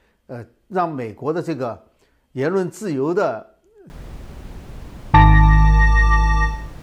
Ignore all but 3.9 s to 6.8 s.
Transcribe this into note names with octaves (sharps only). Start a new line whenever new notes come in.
G#1 D#3 A5 D6 A#6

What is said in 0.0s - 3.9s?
呃，让美国的这个言论自由的